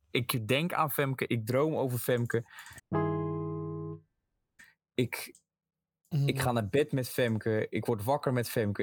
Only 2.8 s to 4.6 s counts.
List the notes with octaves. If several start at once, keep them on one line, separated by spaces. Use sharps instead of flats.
G2 D#3 E4 G#4 C6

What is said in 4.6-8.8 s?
Ik, ik ga naar bed met Femke, ik word wakker met Femke.